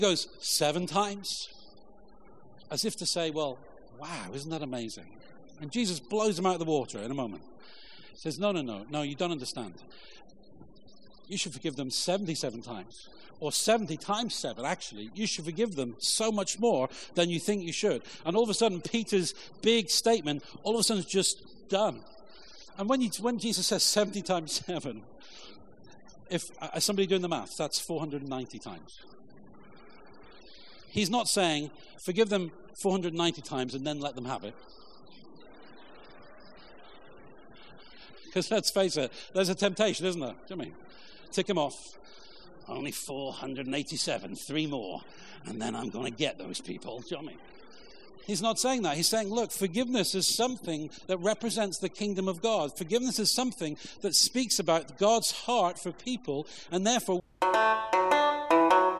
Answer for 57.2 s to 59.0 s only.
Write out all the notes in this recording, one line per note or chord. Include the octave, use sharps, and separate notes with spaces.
F#3
A3
F#3
D4
E3
F#3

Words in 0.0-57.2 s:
he goes, Seven times? As if to say, Well, wow, isn't that amazing? And Jesus blows him out of the water in a moment. Says, No, no, no, no, you don't understand you should forgive them 77 times, or 70 times 7, actually. You should forgive them so much more than you think you should. And all of a sudden, Peter's big statement, all of a sudden, is just done. And when, you, when Jesus says 70 times 7, if uh, somebody doing the math, that's 490 times. He's not saying, forgive them 490 times and then let them have it. Because let's face it, there's a temptation, isn't there? Mean? Tick them off. Only 487, three more, and then I'm going to get those people. Mean? He's not saying that. He's saying, look, forgiveness is something that represents the kingdom of God. Forgiveness is something that speaks about God's heart for people, and therefore